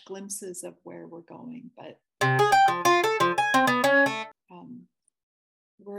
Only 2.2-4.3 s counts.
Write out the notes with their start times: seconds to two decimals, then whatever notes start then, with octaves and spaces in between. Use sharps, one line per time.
2.21 C3
2.39 G#4
2.52 G5
2.68 F3
2.85 F4
3.04 A4
3.20 F3
3.38 G#5
3.54 C4
3.67 B3
3.84 C#4
4.06 A3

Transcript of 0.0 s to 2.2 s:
glimpses of where we're going, but